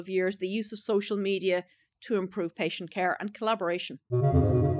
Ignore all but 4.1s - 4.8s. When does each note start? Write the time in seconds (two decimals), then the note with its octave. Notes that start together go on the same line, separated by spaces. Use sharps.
4.12 B2
4.22 C#3
4.32 F2
4.42 G#2
4.52 B2
4.63 C#3